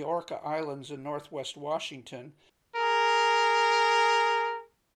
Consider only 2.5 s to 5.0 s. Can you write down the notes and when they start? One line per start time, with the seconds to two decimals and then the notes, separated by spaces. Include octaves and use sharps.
2.75 G#4 A#4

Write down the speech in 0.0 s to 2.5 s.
Orca Islands in northwest Washington